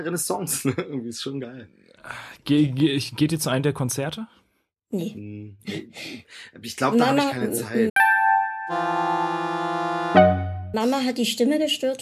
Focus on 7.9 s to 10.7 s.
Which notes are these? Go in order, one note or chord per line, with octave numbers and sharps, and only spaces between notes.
G5 A5
E3 F3 F4
F#2 D#5 F#5